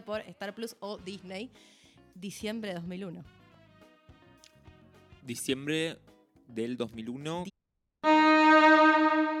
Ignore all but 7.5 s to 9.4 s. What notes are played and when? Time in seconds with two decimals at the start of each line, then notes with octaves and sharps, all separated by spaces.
8.05 D#4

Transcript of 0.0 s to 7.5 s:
por Star Plus o Disney, diciembre de 2001. Diciembre del 2001. que